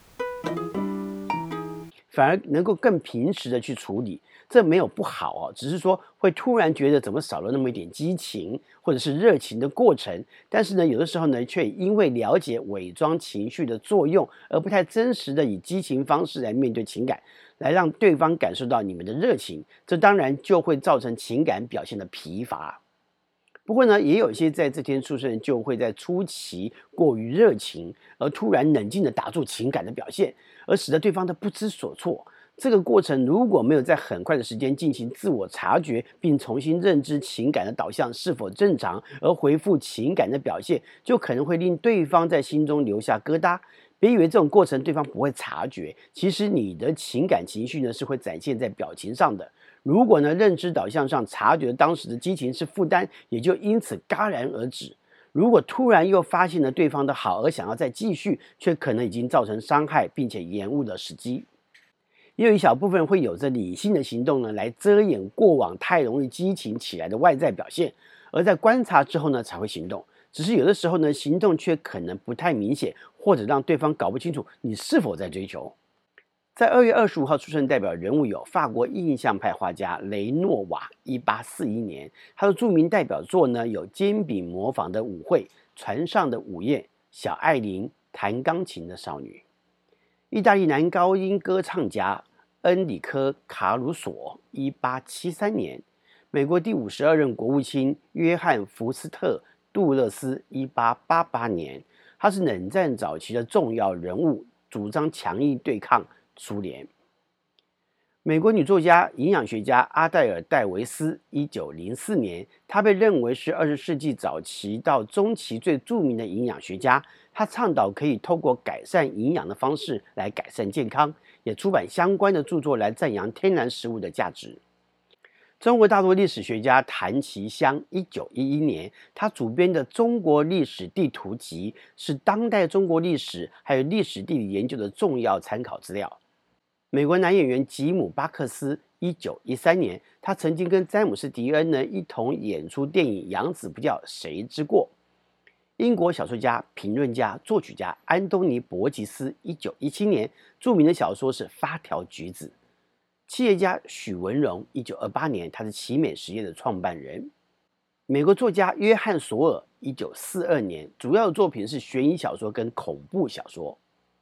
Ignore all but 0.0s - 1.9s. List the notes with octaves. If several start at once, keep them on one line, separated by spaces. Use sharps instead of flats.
B4
E3 F3 E4 C5 D#5
G#4
G3 D4 E4
E3 A#5 D7
D#4 G#4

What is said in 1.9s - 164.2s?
反而能够更平实的去处理，这没有不好哦，只是说会突然觉得怎么少了那么一点激情或者是热情的过程。但是呢，有的时候呢，却因为了解伪装情绪的作用，而不太真实的以激情方式来面对情感，来让对方感受到你们的热情，这当然就会造成情感表现的疲乏。不过呢，也有一些在这天出生就会在初期过于热情，而突然冷静地打住情感的表现，而使得对方的不知所措。这个过程如果没有在很快的时间进行自我察觉，并重新认知情感的导向是否正常，而回复情感的表现，就可能会令对方在心中留下疙瘩。别以为这种过程对方不会察觉，其实你的情感情绪呢是会展现在表情上的。如果呢，认知导向上察觉当时的激情是负担，也就因此戛然而止。如果突然又发现了对方的好而想要再继续，却可能已经造成伤害，并且延误了时机。也有一小部分会有着理性的行动呢，来遮掩过往太容易激情起来的外在表现，而在观察之后呢，才会行动。只是有的时候呢，行动却可能不太明显，或者让对方搞不清楚你是否在追求。在二月二十五号出生的代表人物有法国印象派画家雷诺瓦，一八四一年，他的著名代表作呢有煎饼模仿的舞会、船上的午夜、小艾琳弹钢琴的少女。意大利男高音歌唱家恩里科·卡鲁索，一八七三年，美国第五十二任国务卿约翰·福斯特·杜勒斯，一八八八年，他是冷战早期的重要人物，主张强硬对抗。苏联，美国女作家、营养学家阿黛尔·戴维斯，一九零四年，她被认为是二十世纪早期到中期最著名的营养学家。她倡导可以透过改善营养的方式来改善健康，也出版相关的著作来赞扬天然食物的价值。中国大陆历史学家谭其驤，一九一一年，他主编的《中国历史地图集》是当代中国历史还有历史地理研究的重要参考资料。美国男演员吉姆·巴克斯，一九一三年，他曾经跟詹姆斯·迪恩呢一同演出电影《养子不教谁之过》。英国小说家、评论家、作曲家安东尼·伯吉斯，一九一七年，著名的小说是《发条橘子》。企业家许文荣，一九二八年，他是奇美实业的创办人。美国作家约翰·索尔，一九四二年，主要的作品是悬疑小说跟恐怖小说。